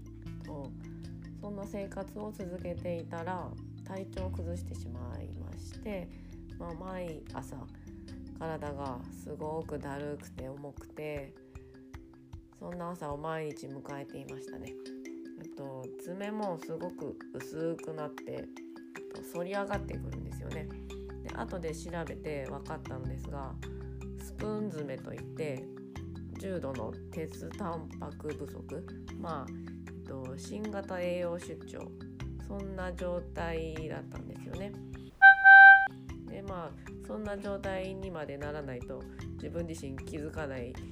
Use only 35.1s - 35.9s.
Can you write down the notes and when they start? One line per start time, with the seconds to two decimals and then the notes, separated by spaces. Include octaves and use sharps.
35.22 G5
35.45 G5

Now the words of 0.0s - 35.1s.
とそんな生活を続けていたら体調を崩してしまいまして、まあ、毎朝体がすごくだるくて重くてそんな朝を毎日迎えていましたね。えっと、爪もすごく薄くなってえっと反り上がってくるんですよね。で後で調べて分かったのですがスプーン爪といって重度の鉄タンパク不足まあと、新型栄養出張そんな状態だったんですよね。